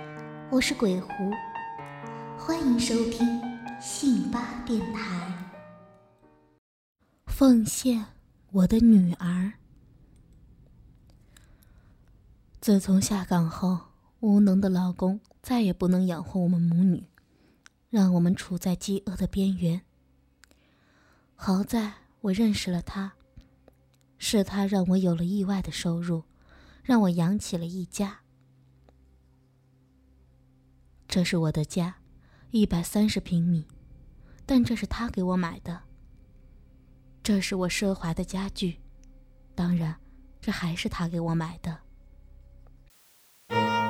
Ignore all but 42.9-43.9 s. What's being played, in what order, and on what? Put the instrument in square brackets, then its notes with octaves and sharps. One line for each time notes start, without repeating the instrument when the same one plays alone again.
[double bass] A2 [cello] A#4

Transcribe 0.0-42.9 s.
我是鬼狐，欢迎收听信巴电台。奉献我的女儿。自从下岗后，无能的老公再也不能养活我们母女，让我们处在饥饿的边缘。好在我认识了他。是他让我有了意外的收入，让我养起了一家。这是我的家，一百三十平米，但这是他给我买的。这是我奢华的家具，当然，这还是他给我买的。